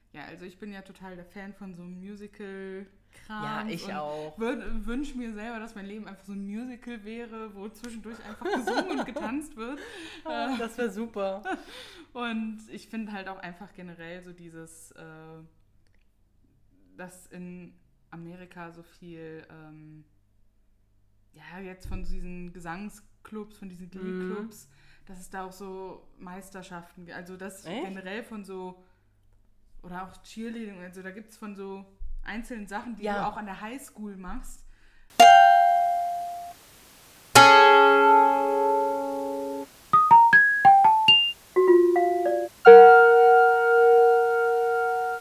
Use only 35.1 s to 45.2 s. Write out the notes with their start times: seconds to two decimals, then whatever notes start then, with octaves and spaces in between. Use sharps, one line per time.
35.20 F5 G5
37.35 C#4 G#4 A4
39.93 D#6
40.11 A#5
40.33 G#6
40.65 G5
40.84 A5
41.08 F7
41.56 F#4
41.68 F4
41.96 F5
42.26 D5
42.65 A#4 F#5 F6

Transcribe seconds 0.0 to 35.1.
ja, also ich bin ja total der Fan von so Musical-Kram. Ja, ich auch. Wünsche mir selber, dass mein Leben einfach so ein Musical wäre, wo zwischendurch einfach gesungen und getanzt wird. Ah, das wäre super. Und ich finde halt auch einfach generell so dieses, äh, dass in Amerika so viel, ähm, ja, jetzt von diesen Gesangsclubs, von diesen Glee-Clubs, dass es da auch so Meisterschaften gibt. Also das Echt? generell von so, oder auch Cheerleading, also da gibt es von so einzelnen Sachen, die Ja. du auch an der Highschool machst.